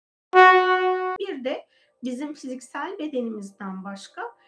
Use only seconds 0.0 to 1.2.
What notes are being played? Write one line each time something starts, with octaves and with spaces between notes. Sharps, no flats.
F#4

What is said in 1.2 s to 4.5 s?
Bir de bizim fiziksel bedenimizden başka